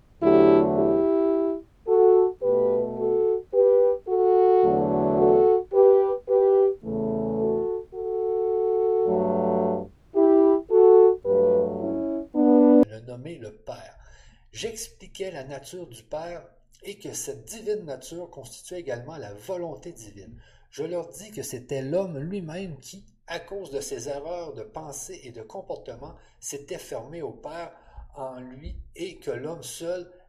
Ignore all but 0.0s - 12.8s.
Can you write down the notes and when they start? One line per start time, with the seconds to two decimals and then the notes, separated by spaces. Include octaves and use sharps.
0.21 E2 D3 F#3 A3 E4 G4
0.77 E4 G4
1.87 F#4 A4
2.42 B2 A3 G4 B4
2.98 F#4 A4
3.53 G4 B4
4.08 F#4 A4
4.63 E2 D3 F#3 A3
5.18 F#4 A4
5.73 G4 B4
6.29 G4 B4
6.84 E2 C#3 E3 A3
7.40 F#4 A4
7.94 F#4 A4
9.04 G2 F#3 A3
10.15 E4 G4
10.71 F#4 A4
11.25 G2 F#3 A3 G4 B4
11.80 C#4 E4
12.36 B3 D4